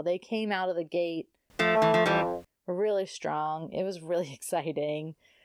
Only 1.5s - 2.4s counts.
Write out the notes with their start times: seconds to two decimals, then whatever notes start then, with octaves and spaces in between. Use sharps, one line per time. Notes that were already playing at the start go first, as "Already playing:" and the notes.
1.59 F3 A3
1.75 A3
1.82 E3
1.94 F3
2.05 F2 E3 G3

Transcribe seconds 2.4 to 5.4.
really strong. It was really exciting.